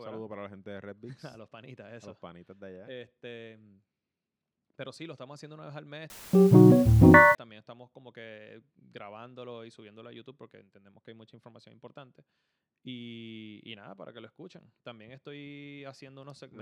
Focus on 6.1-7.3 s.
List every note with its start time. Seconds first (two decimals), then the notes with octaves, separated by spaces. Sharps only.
6.33 F#3 G4
6.51 B2 D3 F#3 D#4 F#4
6.70 B3 C#5
6.85 D2 A2
7.01 F#2 E3 B3 C4 D#4 F#4
7.14 D5 A#5 C#6 F#6 A6 B6